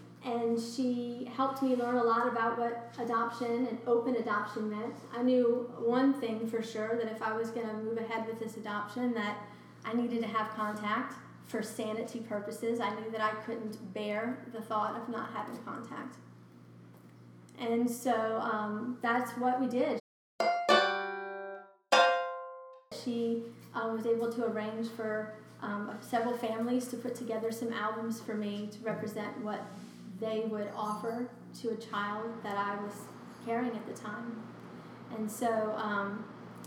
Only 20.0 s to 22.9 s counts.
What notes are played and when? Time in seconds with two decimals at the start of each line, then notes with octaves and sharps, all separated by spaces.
20.40 F5
20.69 G3 F#4 D5
21.92 C5 F5 G#5 A#5